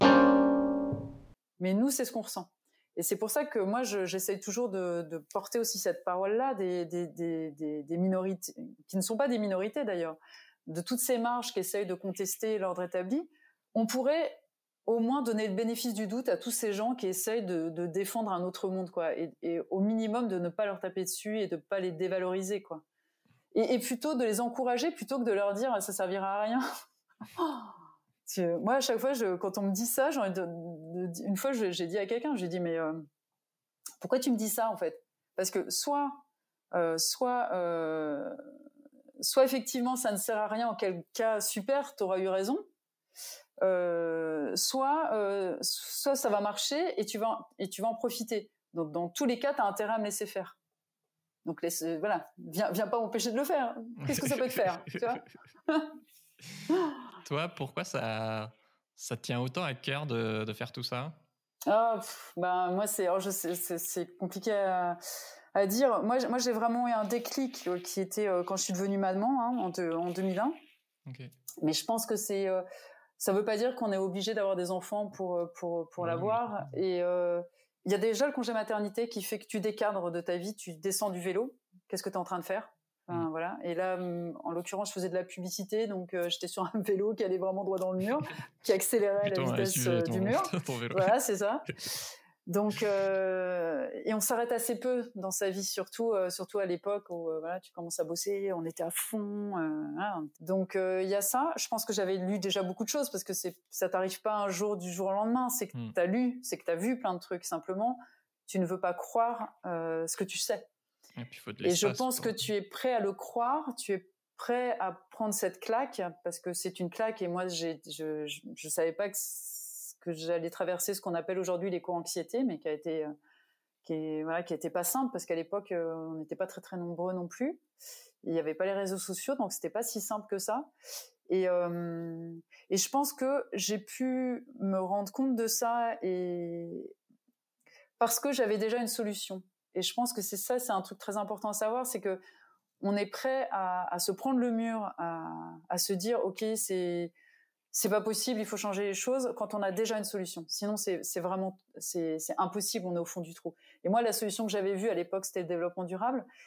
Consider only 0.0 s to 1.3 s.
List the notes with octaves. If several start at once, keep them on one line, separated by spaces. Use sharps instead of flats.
G3 A#3 C#4 D4 C5 D5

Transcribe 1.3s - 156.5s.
Mais nous, c'est ce qu'on ressent. Et c'est pour ça que moi, j'essaye toujours de, porter aussi cette parole-là des, des, des, des, minorités, qui ne sont pas des minorités d'ailleurs, de toutes ces marges qui essayent de contester l'ordre établi. On pourrait au moins donner le bénéfice du doute à tous ces gens qui essayent de, défendre un autre monde, quoi, et, au minimum de ne pas leur taper dessus et de pas les dévaloriser, quoi. Et, plutôt de les encourager plutôt que de leur dire ça servira à rien. moi, à chaque fois, quand on me dit ça, j'ai envie de, une fois, j'ai dit à quelqu'un, j'ai dit mais euh, pourquoi tu me dis ça en fait? Parce que soit, euh, soit, euh, soit effectivement ça ne sert à rien. En quel cas super, t'auras eu raison. soit, soit ça va marcher et tu vas et tu vas en profiter. Donc dans tous les cas, t'as intérêt à me laisser faire. Donc laisse, voilà, viens, viens pas m'empêcher de le faire. Qu'est-ce que ça peut te faire, Toi, pourquoi ça, ça tient autant à cœur de, de faire tout ça? Ah, ben moi c'est, oh, c'est compliqué à, à, dire. Moi, moi j'ai vraiment eu un déclic euh, qui était euh, quand je suis devenue maman hein, en, en 2001. Okay. Mais je pense que c'est, euh, ça veut pas dire qu'on est obligé d'avoir des enfants pour pour pour l'avoir. Et il y a déjà le congé maternité qui fait que tu décadres de ta vie, tu descends du vélo. Qu'est-ce que tu es en train de faire? Enfin, mm. voilà. Et là, mm, en l'occurrence, je faisais de la publicité, donc euh, j'étais sur un vélo qui allait vraiment droit dans le mur, qui accélérait la vitesse euh, du mur. Voilà, c'est ça. Donc, euh, et on s'arrête assez peu dans sa vie, surtout, surtout à l'époque où voilà, tu commences à bosser, on était à fond. Voilà. Donc, il y a ça. Je pense que j'avais lu déjà beaucoup de choses parce que c'est, ça t'arrive pas un jour du jour au lendemain. C'est que mm. tu as lu, c'est que tu as vu plein de trucs. Simplement, tu ne veux pas croire ce que tu sais. Et, je pense que tu es prêt à le croire, tu es prêt à prendre cette claque parce que c'est une claque et moi j'ai je, je, je savais pas que que j'allais traverser ce qu'on appelle aujourd'hui l'éco-anxiété mais qui a été qui est voilà qui était pas simple parce qu'à l'époque euh, on n'était pas très très nombreux non plus. Il n'y avait pas les réseaux sociaux donc c'était pas si simple que ça. Et euh, et je pense que j'ai pu me rendre compte de ça et parce que j'avais déjà une solution et je pense que c'est ça, c'est un truc très important à savoir, c'est que on est prêt à, à se prendre le mur, à, à se dire ok c'est c'est pas possible, il faut changer les choses quand on a déjà une solution. Sinon c'est vraiment c'est impossible, on est au fond du trou. Et moi la solution que j'avais vue à l'époque c'était le développement durable